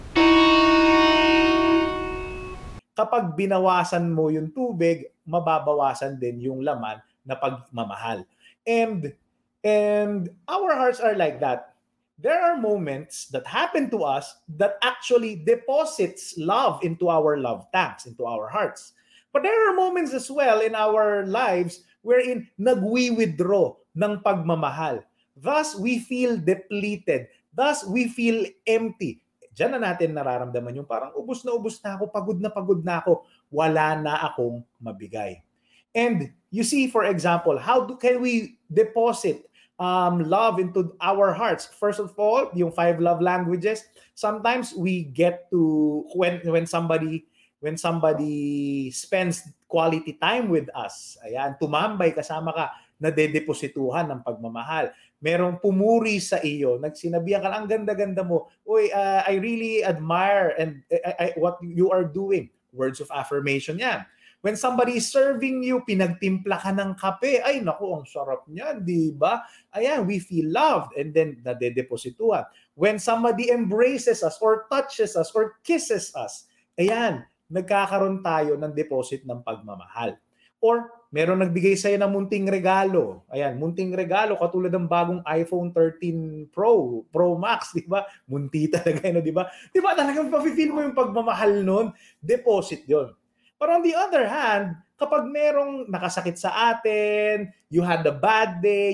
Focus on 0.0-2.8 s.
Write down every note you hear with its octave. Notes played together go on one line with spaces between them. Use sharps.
D#4 E4 F#4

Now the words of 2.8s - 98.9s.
Kapag binawasan mo yung tubig, mababawasan din yung laman na pagmamahal. And and our hearts are like that there are moments that happen to us that actually deposits love into our love tanks, into our hearts. But there are moments as well in our lives wherein nagwi-withdraw ng pagmamahal. Thus, we feel depleted. Thus, we feel empty. Diyan na natin nararamdaman yung parang ubos na ubos na ako, pagod na pagod na ako, wala na akong mabigay. And you see, for example, how do, can we deposit um, love into our hearts. First of all, yung five love languages. Sometimes we get to when when somebody when somebody spends quality time with us. Ayan, tumambay kasama ka, nadedeposituhan ng pagmamahal. Merong pumuri sa iyo, nagsinabihan ka, ang ganda-ganda mo. Uy, uh, I really admire and I, I, what you are doing. Words of affirmation yan. When somebody is serving you, pinagtimpla ka ng kape, ay naku, ang sarap niyan, di ba? Ayan, we feel loved and then nadedeposituhan. When somebody embraces us or touches us or kisses us, ayan, nagkakaroon tayo ng deposit ng pagmamahal. Or meron nagbigay sa'yo ng munting regalo. Ayan, munting regalo katulad ng bagong iPhone 13 Pro, Pro Max, di ba? Munti talaga yun, di ba? Di ba talagang pa-feel mo yung pagmamahal nun? Deposit yon But on the other hand, kapag merong nakasakit sa atin, you had a bad day,